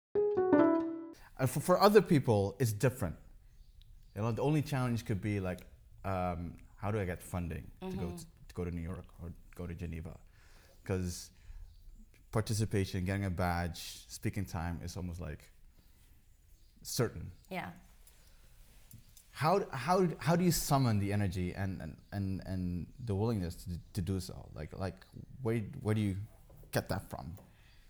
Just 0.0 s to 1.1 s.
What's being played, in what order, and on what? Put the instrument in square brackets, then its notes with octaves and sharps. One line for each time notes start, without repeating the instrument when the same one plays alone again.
[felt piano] G#4
F#4
D4
E4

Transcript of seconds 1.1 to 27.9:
uh, for, for other people, it's different. You know, the only challenge could be like, um, how do I get funding to go to, to go to New York or go to Geneva? Because participation, getting a badge, speaking time is almost like certain. Yeah. How, how, how do you summon the energy and, and, and, and the willingness to, to do so? Like, like where, where do you get that from?